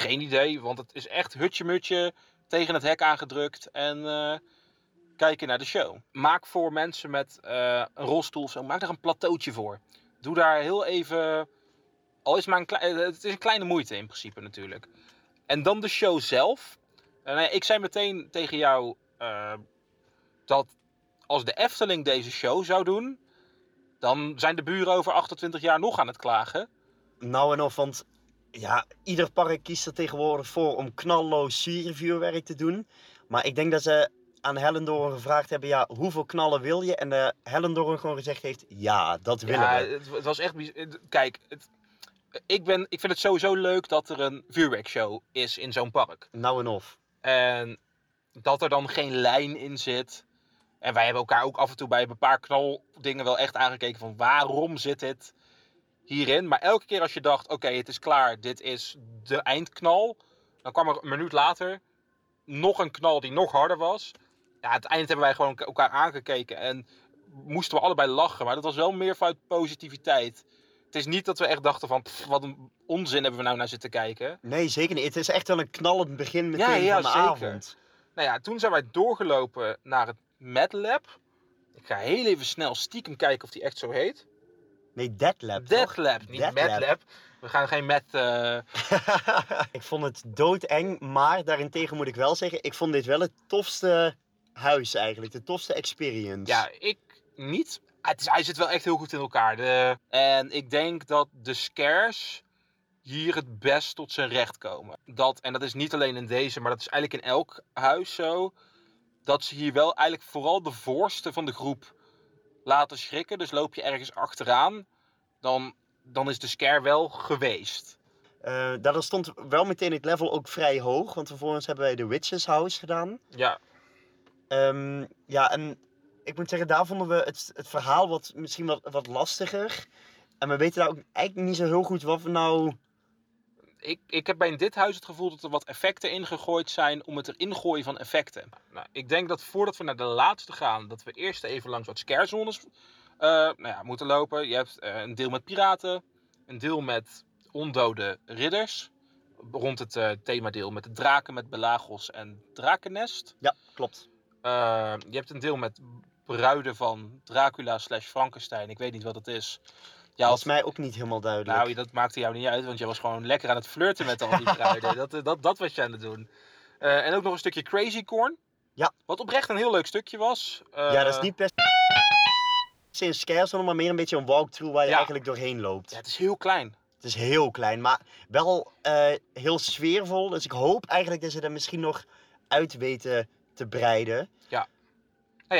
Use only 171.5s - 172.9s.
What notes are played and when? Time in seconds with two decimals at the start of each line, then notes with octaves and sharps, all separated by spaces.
171.59 F5
171.66 F#5
171.91 F#5
171.96 G#5
172.11 G#5
172.27 B5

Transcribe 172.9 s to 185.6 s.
se een scarezone, maar meer een beetje een walkthrough waar je Ja. eigenlijk doorheen loopt. Ja, het is heel klein. Het is heel klein, maar wel eh, heel sfeervol. Dus ik hoop eigenlijk dat ze er misschien nog uit weten te breiden. Nou